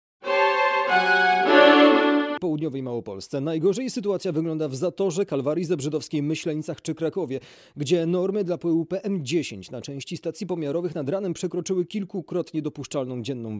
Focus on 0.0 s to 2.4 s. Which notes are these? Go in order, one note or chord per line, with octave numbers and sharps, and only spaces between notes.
G4 C5 C#5 A5
F#3 G4 F#5 G#5
D4 E4 F#4 A4 C#5
D4